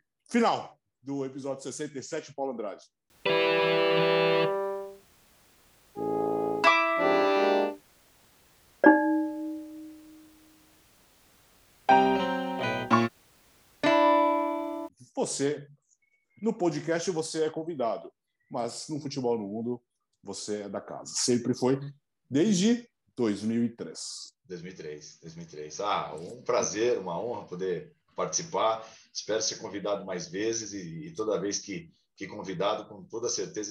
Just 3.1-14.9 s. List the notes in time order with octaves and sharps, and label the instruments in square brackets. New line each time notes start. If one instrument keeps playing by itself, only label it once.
[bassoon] G3 [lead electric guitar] E4 B4
[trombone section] A1 G#4
[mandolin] E4 D6
[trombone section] F2 G#2 F3 [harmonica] D4 G4
[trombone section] G#3 A#3 F#4
[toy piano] D#4 D5
[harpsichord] C2 C3 G3 [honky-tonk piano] G5 A#5
[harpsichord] F#3 C4
B1 A2 B4
[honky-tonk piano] A#2 C#6 [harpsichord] C#5
[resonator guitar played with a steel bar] D4 E4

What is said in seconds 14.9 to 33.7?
Você, no podcast, você é convidado, mas no Futebol no Mundo, você é da casa. Sempre foi, desde 2003. 2003, 2003. Ah, um prazer, uma honra poder participar. Espero ser convidado mais vezes e, e toda vez que, que convidado, com toda certeza